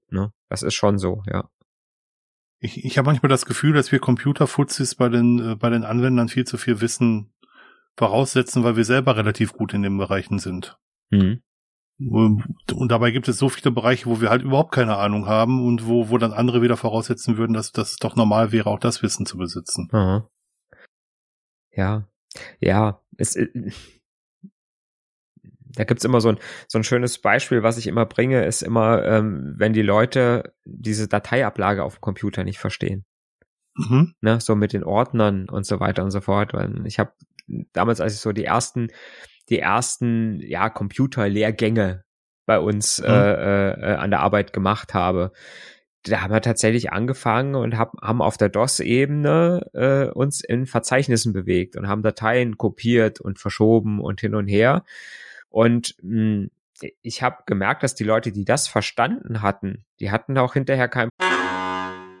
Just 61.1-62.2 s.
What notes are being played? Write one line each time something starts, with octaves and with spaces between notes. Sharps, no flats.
F#3
F2
F#2